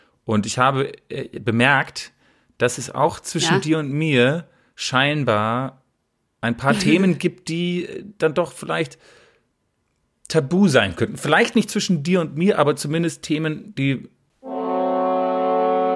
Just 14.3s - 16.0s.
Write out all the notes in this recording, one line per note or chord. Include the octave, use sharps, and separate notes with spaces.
F#3 A3 C4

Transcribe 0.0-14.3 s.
und ich habe äh, bemerkt, dass es auch zwischen Ja. dir und mir scheinbar ein paar Themen gibt, die äh, dann doch vielleicht tabu sein könnten. Vielleicht nicht zwischen dir und mir, aber zumindest Themen, die,